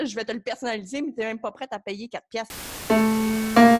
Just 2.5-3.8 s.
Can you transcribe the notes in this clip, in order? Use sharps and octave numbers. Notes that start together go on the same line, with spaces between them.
A3
A#3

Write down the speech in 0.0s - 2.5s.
je vais te le personnaliser, mais tu n'es même pas prête à payer 4 pièces